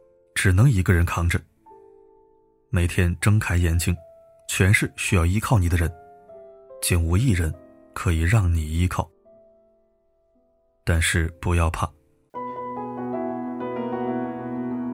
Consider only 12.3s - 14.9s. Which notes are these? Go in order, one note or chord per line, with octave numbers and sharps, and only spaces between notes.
B2 B4 B5
B2
B4 B5
B2
B2 G#4 G#5
B2 F#4 F#5
B2 E4 E5
B2
B2
B2 B3 B4
B2 A#3 A#4
B2 F#4
B2 E4
B2
B2
B2
B2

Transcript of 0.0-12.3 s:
只能一个人扛着。每天睁开眼睛，全是需要依靠你的人，竟无一人可以让你依靠。但是不要怕，